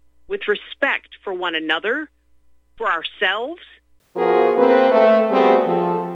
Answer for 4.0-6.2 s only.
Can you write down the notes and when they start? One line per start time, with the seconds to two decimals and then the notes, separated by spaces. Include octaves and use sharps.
4.16 F3 B3 F4 F#4 G#4 A#4
4.56 A#3 C4 B4
4.91 A3
5.31 G3 A3 B3 C4 F#4 G#4
5.66 F3 A4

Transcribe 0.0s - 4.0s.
with respect for one another, for ourselves,